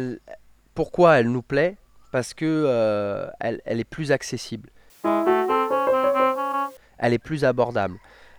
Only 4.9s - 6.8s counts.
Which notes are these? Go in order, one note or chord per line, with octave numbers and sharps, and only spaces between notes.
G#3 E4
A3 F#4
C4 A4
C#4 C5
C5
C4
C#5
C4
C5
C#4
C#4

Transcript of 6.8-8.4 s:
elle est plus abordable.